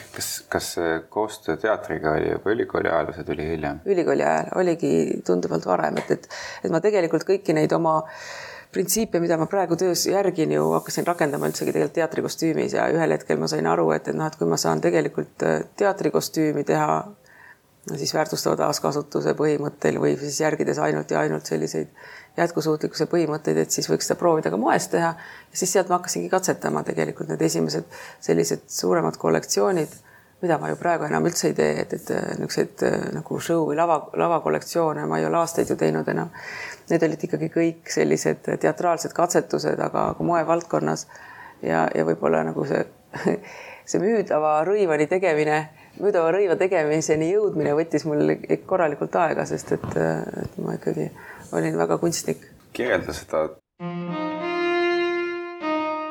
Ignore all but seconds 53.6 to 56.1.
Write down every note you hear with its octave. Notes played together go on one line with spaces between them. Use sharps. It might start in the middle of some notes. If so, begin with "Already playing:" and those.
F3
D#4
F4
D#4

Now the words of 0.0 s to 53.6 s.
kas, kas koostöö teatriga oli juba ülikooli ajal või see tuli hiljem? ülikooli ajal oligi tunduvalt varem, et, et, et ma tegelikult kõiki neid oma printsiipe, mida ma praegu töös järgin ju, hakkasin rakendama üldsegi tegelikult teatrikostüümis ja ühel hetkel ma sain aru, et, et noh, et kui ma saan tegelikult äh, teatrikostüümi teha siis väärtustava taaskasutuse põhimõttel või siis järgides ainult ja ainult selliseid jätkusuutlikkuse põhimõtteid, et siis võiks seda proovida ka moes teha. ja siis sealt ma hakkasingi katsetama tegelikult need esimesed sellised suuremad kollektsioonid, mida ma ju praegu enam üldse ei tee, et, et niisuguseid äh, nagu show või lava, lavakollektsioone ma ei ole aastaid ju teinud enam. Need olid ikkagi kõik sellised teatraalsed katsetused, aga, aga moevaldkonnas ja, ja võib-olla nagu see, see müüdava rõivani tegemine müüdava rõiva tegemiseni jõudmine võttis mul korralikult aega, sest et, et ma ikkagi olin väga kunstnik. kirjelda seda